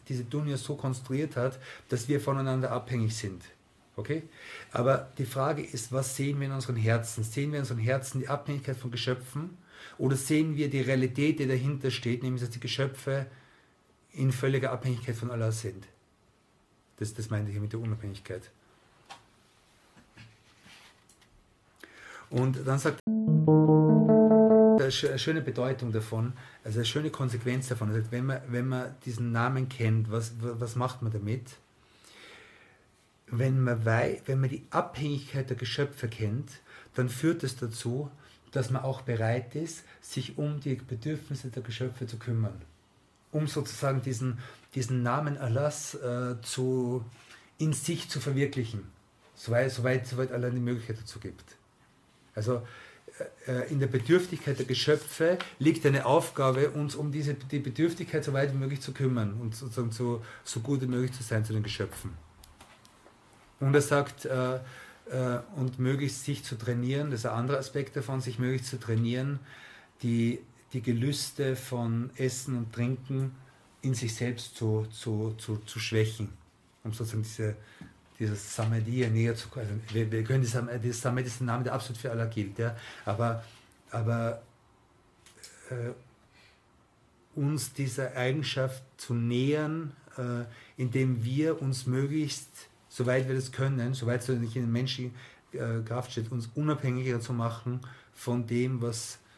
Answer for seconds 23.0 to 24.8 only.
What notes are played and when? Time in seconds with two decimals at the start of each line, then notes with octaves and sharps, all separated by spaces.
23.07 A3
23.28 D#3
23.48 D#3
23.68 D#3
23.89 A3
24.09 A3
24.30 A3
24.50 A3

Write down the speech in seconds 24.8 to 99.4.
er eine schöne Bedeutung davon, also eine schöne Konsequenz davon. Er sagt, wenn man, wenn man diesen Namen kennt, was, was macht man damit? Wenn man, wei wenn man die Abhängigkeit der Geschöpfe kennt, dann führt es das dazu, dass man auch bereit ist, sich um die Bedürfnisse der Geschöpfe zu kümmern. Um sozusagen diesen, diesen Namen Allahs äh, zu, in sich zu verwirklichen. Soweit, soweit, soweit Allah die Möglichkeit dazu gibt. Also in der Bedürftigkeit der Geschöpfe liegt eine Aufgabe, uns um diese, die Bedürftigkeit so weit wie möglich zu kümmern und sozusagen so, so gut wie möglich zu sein zu den Geschöpfen. Und er sagt, äh, äh, und möglichst sich zu trainieren, das ist ein anderer Aspekt davon, sich möglichst zu trainieren, die, die Gelüste von Essen und Trinken in sich selbst zu, zu, zu, zu schwächen, um sozusagen diese, dieses Samadhi näher zu kommen. Also wir, wir, können das, das Samadhi ist ein Name, der absolut für Allah gilt, ja? aber, aber äh, uns dieser Eigenschaft zu nähern, äh, indem wir uns möglichst, soweit wir das können, soweit es nicht in den menschlichen äh, Kraft steht, uns unabhängiger zu machen von dem, was